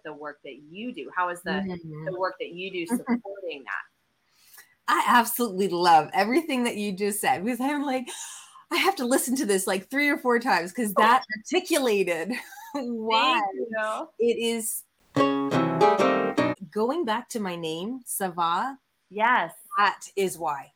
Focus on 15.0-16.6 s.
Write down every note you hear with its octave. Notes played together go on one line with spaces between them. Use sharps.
C#3 C#4 C#5
D#2 A2 C3 D#3 E3 F#3
G3 A3 G4 G#4
F#2 D#3 G3 A3 A#3 C4
F#2 B2 D4 D#4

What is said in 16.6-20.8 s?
going back to my name, Savah. Yes. That is why.